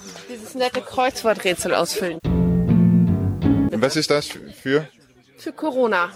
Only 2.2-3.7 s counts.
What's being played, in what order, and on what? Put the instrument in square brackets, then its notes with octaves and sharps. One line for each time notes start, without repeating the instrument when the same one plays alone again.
[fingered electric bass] F1 B1 F2
A#2 F3 G#3 A3
G1 F#2
D#1 A1 G#2 C#4